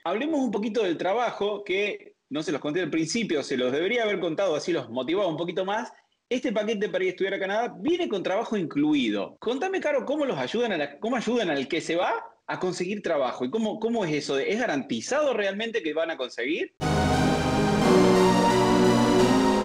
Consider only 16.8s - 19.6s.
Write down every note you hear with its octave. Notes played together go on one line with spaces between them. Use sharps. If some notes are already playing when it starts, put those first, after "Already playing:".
Already playing: E2 C3 D#3 G#3 F#5
G5
B2 F#3 A#3 D4 C6
A#5
B5
B5
B2 G#3 C4 A#5